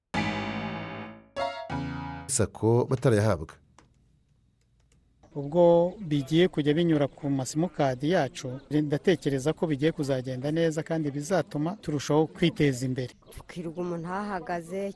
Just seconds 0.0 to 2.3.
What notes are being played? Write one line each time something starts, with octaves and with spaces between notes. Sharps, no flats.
A1 G#2 G#5 B6 D7
C#5 E5 F5 A#5
E2 C#3